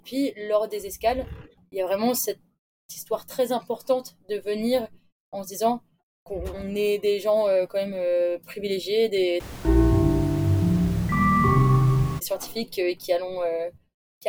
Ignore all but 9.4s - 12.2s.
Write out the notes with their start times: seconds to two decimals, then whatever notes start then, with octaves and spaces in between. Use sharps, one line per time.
9.65 A#1 E4 G4
9.91 G2 D3 D4
10.62 D1 F3
11.09 D#3 G3 A#3 D6 B6
11.44 E1 C3 D#3 G4 C#6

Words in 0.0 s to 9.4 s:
puis, lors des escales, il y a vraiment cette histoire très importante de venir en se disant qu'on est des gens euh, quand même euh, privilégiés, des